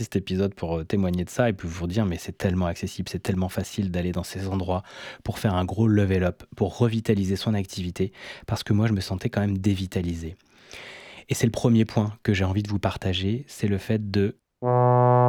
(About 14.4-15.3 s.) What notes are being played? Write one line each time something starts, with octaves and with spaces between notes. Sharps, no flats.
B2